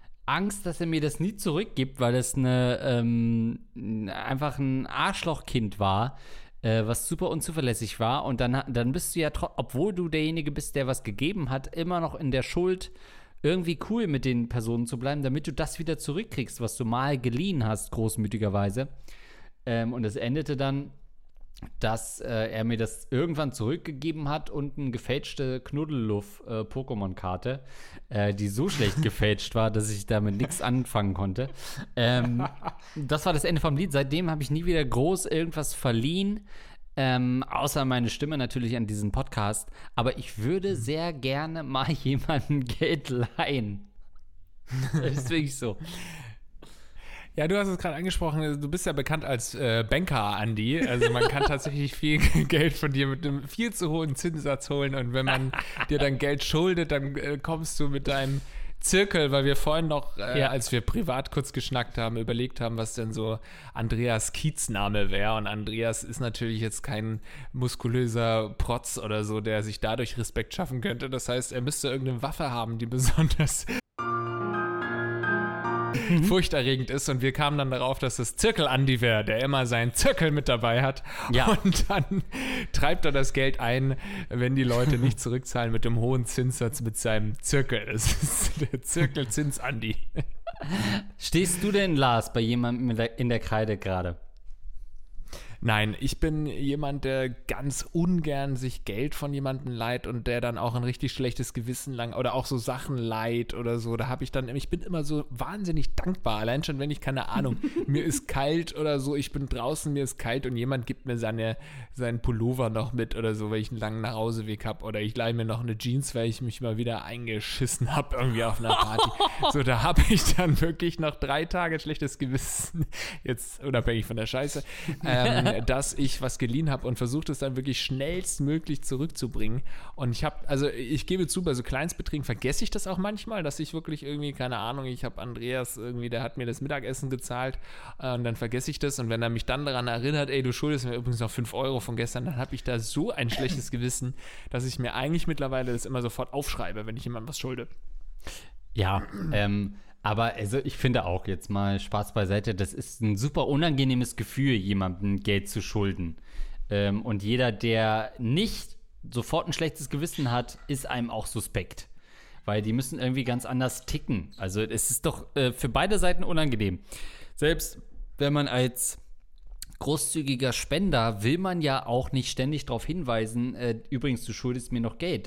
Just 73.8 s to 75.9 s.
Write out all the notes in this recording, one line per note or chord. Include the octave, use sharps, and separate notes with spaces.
A#2 D6 F6
D6 F6
F3 G#3
D#6 G6
A#2 F6 G#6
F3 G#3 D#6 G6
A#2 A#5 D6